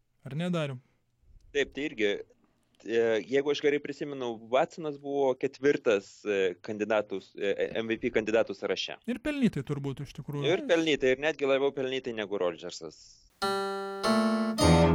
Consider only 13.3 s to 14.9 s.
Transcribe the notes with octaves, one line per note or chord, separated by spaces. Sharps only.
G3
A#2 A3
E2 F3 D4 D#5 A#5